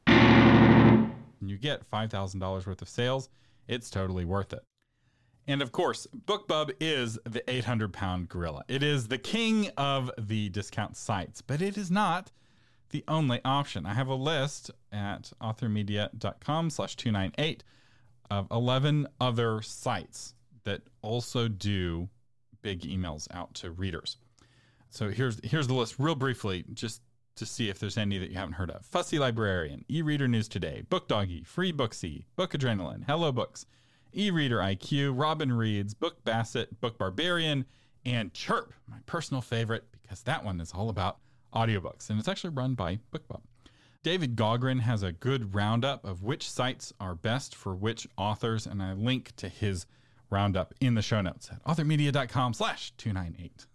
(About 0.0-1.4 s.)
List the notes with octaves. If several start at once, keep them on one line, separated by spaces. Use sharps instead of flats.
D2 A#2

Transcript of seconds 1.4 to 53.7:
and you get $5,000 worth of sales, it's totally worth it. And of course, BookBub is the 800 pound gorilla. It is the king of the discount sites, but it is not the only option. I have a list at authormedia.com slash 298 of 11 other sites that also do big emails out to readers. So here's here's the list real briefly, just to see if there's any that you haven't heard of. Fussy Librarian, E-Reader News Today, Book Doggy, Free Booksy, Book Adrenaline, Hello Books, E-Reader IQ, Robin Reads, Book Basset, Book Barbarian, and Chirp, my personal favorite, because that one is all about audiobooks, and it's actually run by BookBub. David Gaughran has a good roundup of which sites are best for which authors, and I link to his roundup in the show notes at authormedia.com slash 298.